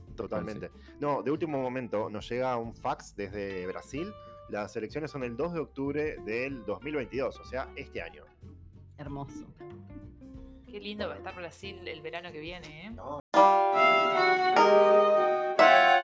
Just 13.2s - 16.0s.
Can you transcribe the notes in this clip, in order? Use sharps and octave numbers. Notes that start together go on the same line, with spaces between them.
G3 F4
E5 F5
F#4 F#5
G#3 G4 A#4 D#5
F#4 G5
F4 C#5 E5 F#5 G5